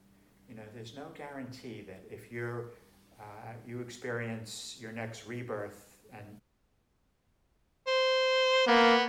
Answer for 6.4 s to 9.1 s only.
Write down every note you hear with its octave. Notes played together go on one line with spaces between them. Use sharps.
C5
A#3 B3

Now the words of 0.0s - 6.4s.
You know, there's no guarantee that if you're, uh, you experience your next rebirth and